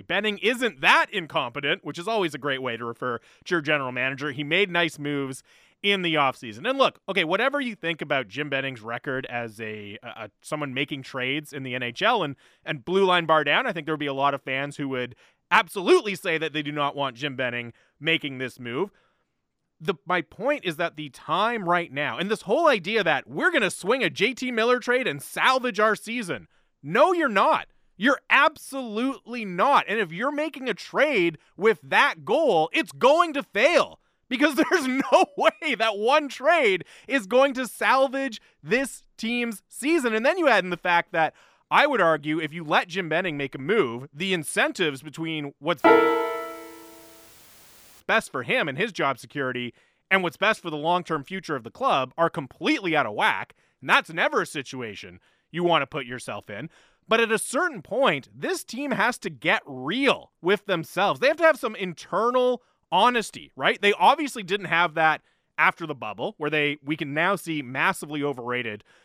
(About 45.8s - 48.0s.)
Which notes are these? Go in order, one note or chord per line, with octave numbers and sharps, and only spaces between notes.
E4 A4 A#4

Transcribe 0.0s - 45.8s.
Benning isn't that incompetent, which is always a great way to refer to your general manager. He made nice moves in the offseason. And look, okay, whatever you think about Jim Benning's record as a, a, a someone making trades in the NHL and and blue line bar down, I think there would be a lot of fans who would absolutely say that they do not want Jim Benning making this move. The my point is that the time right now, and this whole idea that we're going to swing a JT Miller trade and salvage our season. No, you're not. You're absolutely not. And if you're making a trade with that goal, it's going to fail because there's no way that one trade is going to salvage this team's season. And then you add in the fact that I would argue if you let Jim Benning make a move, the incentives between what's